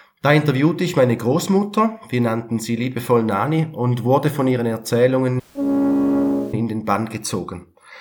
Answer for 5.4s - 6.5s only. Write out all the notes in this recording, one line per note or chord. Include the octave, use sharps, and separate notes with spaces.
A#2 G#3 C#4